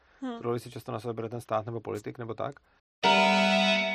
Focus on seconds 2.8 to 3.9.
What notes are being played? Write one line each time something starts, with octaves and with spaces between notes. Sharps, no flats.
G3 B3 A#4 B4 E5 F#5